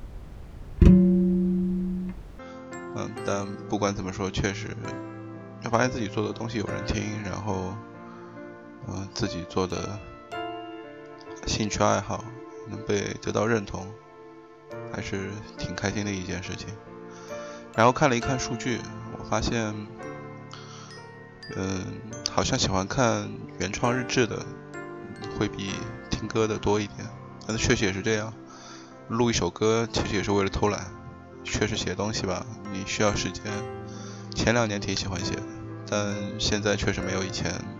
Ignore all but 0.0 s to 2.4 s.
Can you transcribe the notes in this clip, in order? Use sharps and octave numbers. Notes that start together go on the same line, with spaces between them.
F#3 F4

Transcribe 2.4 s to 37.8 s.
嗯，但不管怎么说，确实，就发现自己做的东西有人听，然后，嗯，自己做的兴趣爱好能被得到认同，还是挺开心的一件事情。然后看了一看数据，我发现，嗯，好像喜欢看原创日志的会比听歌的多一点，但确实也是这样。录一首歌其实也是为了偷懒，确实写东西吧，你需要时间。前两年挺喜欢写的，但现在确实没有以前